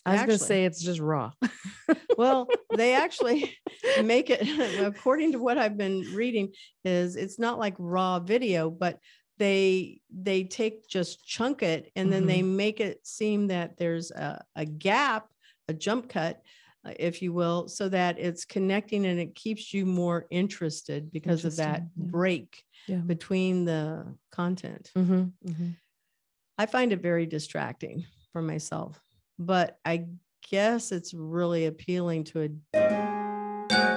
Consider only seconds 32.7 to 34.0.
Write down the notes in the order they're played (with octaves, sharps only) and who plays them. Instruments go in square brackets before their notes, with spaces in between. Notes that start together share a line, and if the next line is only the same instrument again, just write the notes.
[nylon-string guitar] G3 C4 D#5
G#3 G4
[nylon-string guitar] F#3 G#3 [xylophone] C5 F#5 F#6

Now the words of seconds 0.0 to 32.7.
I was going to say it's just raw. well, they actually make it according to what I've been reading is it's not like raw video, but they they take just chunk it and then they make it seem that there's a, a gap, a jump cut, uh, if you will, so that it's connecting and it keeps you more interested because of that yeah. break yeah. between the content. Mhm, mhm. I find it very distracting for myself, but I guess it's really appealing to a